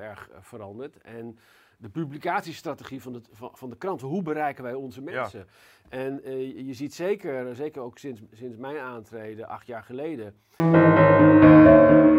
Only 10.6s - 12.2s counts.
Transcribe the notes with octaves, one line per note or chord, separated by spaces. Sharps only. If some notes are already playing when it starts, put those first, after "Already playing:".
Already playing: E3
G#1 C5 D#5
G#1 C#5
D#3 C5
D#2 C5 D#5
D#2 C#5 E5
D#3 C5